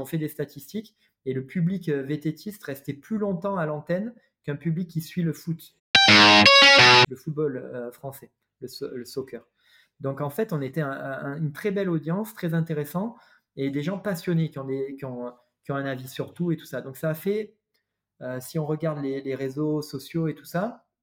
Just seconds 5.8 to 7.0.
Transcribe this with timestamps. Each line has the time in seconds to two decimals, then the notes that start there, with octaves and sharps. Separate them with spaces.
5.95 G5
6.08 G#2
6.46 C#5
6.62 C#4
6.79 B2